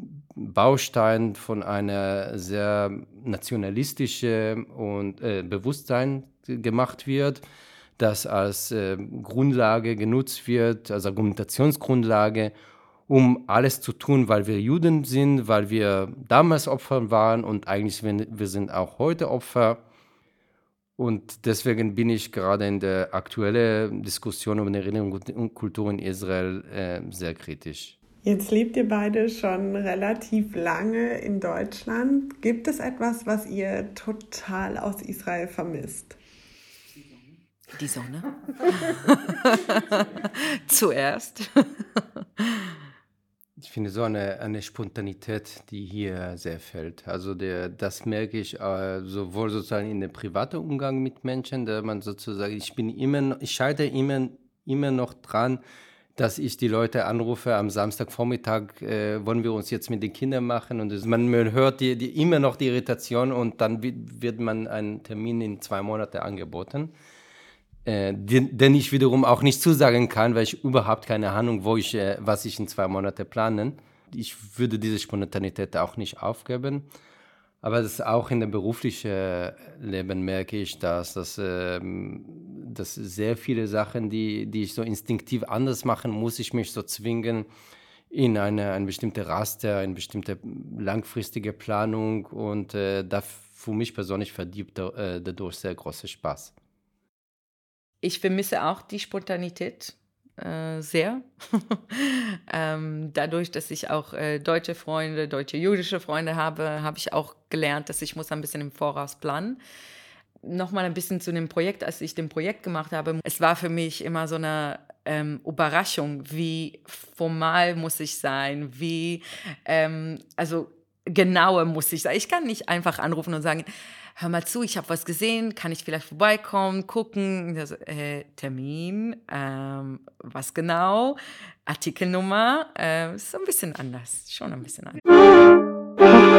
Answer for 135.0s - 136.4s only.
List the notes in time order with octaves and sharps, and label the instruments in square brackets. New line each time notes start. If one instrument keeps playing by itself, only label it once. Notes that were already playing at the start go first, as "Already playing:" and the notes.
[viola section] G#3 D4 G#4 D5 [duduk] F4
[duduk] G4
F4
[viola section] G3 D4 F4 G#4 D5 [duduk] G4
[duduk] A#3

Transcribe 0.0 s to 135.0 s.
Baustein von einer sehr nationalistischen und äh, Bewusstsein gemacht wird, das als äh, Grundlage genutzt wird, als Argumentationsgrundlage, um alles zu tun, weil wir Juden sind, weil wir damals Opfer waren und eigentlich wir sind auch heute Opfer. Und deswegen bin ich gerade in der aktuellen Diskussion über die Erinnerung und Kultur in Israel äh, sehr kritisch. Jetzt lebt ihr beide schon relativ lange in Deutschland. Gibt es etwas, was ihr total aus Israel vermisst? Die Sonne. Zuerst. Ich finde so eine, eine Spontanität, die hier sehr fällt. Also der, das merke ich äh, sowohl sozusagen in dem privaten Umgang mit Menschen, da man sozusagen, ich bin immer, ich scheitere immer, immer noch dran, dass ich die Leute anrufe am Samstagvormittag, äh, wollen wir uns jetzt mit den Kindern machen und das, man, hört die, die, immer noch die Irritation und dann wird man einen Termin in zwei Monate angeboten, äh, den, den, ich wiederum auch nicht zusagen kann, weil ich überhaupt keine Ahnung, wo ich, äh, was ich in zwei Monate planen. Ich würde diese Spontanität auch nicht aufgeben. Aber das auch in dem beruflichen Leben merke ich, dass, dass, ähm, dass sehr viele Sachen, die, die ich so instinktiv anders machen, muss ich mich so zwingen in eine, eine bestimmte Raster, eine bestimmte langfristige Planung und äh, da für mich persönlich verdient äh, dadurch sehr großer Spaß. Ich vermisse auch die Spontanität äh, sehr. ähm, dadurch, dass ich auch äh, deutsche Freunde, deutsche jüdische Freunde habe, habe ich auch gelernt, dass ich muss ein bisschen im Voraus planen. Nochmal ein bisschen zu dem Projekt, als ich den Projekt gemacht habe. Es war für mich immer so eine ähm, Überraschung, wie formal muss ich sein, wie, ähm, also genauer muss ich sein. Ich kann nicht einfach anrufen und sagen, hör mal zu, ich habe was gesehen, kann ich vielleicht vorbeikommen, gucken, das, äh, Termin, ähm, was genau, Artikelnummer, äh, ist ein bisschen anders, schon ein bisschen anders.